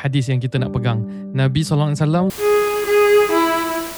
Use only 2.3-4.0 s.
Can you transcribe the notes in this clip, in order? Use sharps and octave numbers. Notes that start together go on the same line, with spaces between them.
G#4
G#4
E4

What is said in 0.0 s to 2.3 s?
hadis yang kita nak pegang. Nabi SAW